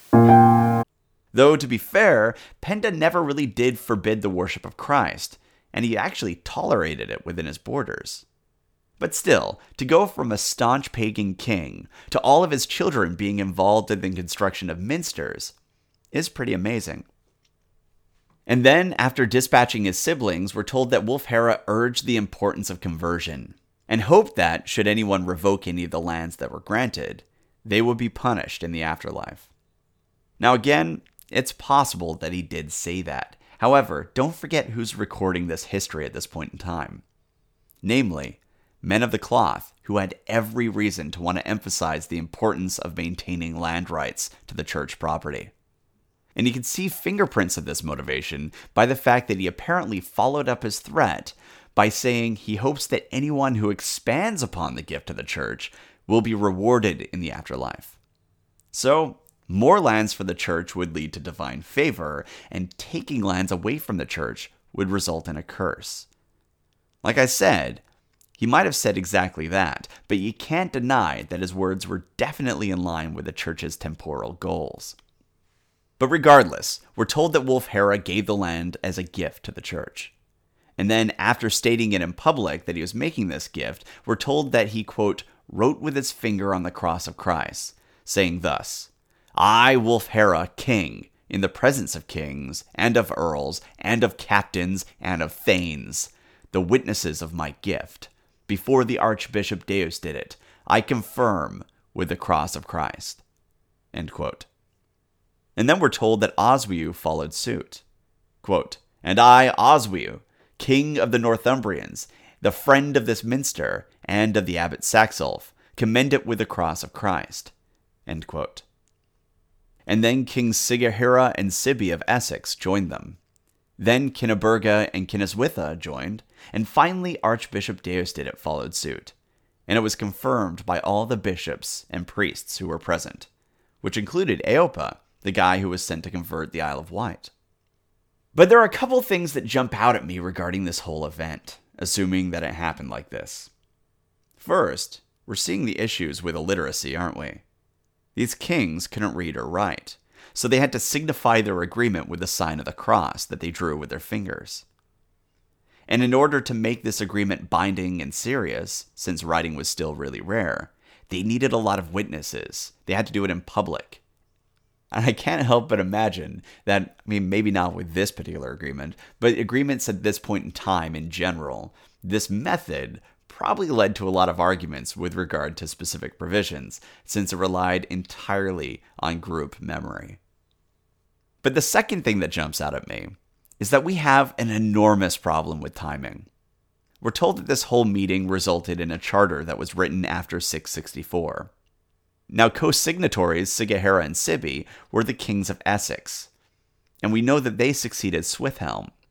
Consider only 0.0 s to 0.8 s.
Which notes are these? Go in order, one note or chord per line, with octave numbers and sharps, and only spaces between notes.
A#2
G5